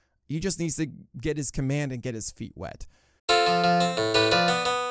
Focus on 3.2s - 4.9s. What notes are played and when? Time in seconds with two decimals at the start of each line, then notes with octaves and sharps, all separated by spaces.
3.29 C4 F4 A4
3.47 F3
3.64 F3
3.81 C4
3.97 A2
4.14 A2 G4 B4
4.31 F3 B4 D5
4.48 B3
4.65 B3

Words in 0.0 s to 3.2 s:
He just needs to get his command and get his feet wet.